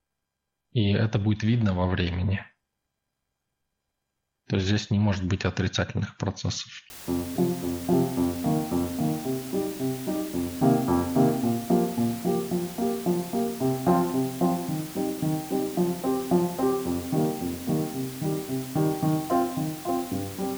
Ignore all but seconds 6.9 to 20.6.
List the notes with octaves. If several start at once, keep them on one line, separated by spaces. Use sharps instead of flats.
F2
C3 F3
F2
C3 F3
F2
D#3 A#3
F2
D#3 A#3
C3
G3 D#4 G4
C3
G3 D#4 G4
F2
C3 D#3 A#3
F2
C3 D#3 A#3
A#2
F3 A#3 G4
A#2
F3 A#3 G4
F3
A#3 G4
F3
A#3 G4
C3
F3 C4 F4
C3
F3 C4 F4
D#3
G3 C4 D#4
D#3
G3 C4 D#4
F3
C4 G4
F3
C4 G4
F2
D#3 G3 A#3
F2
D#3 G3 A#3
C3
D#3 G3
C3
D#3 G3
D#3
C4 F4
D#3
C4 F4
G2
G3 C4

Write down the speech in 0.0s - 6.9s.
И это будет видно во времени. То есть здесь не может быть отрицательных процессов.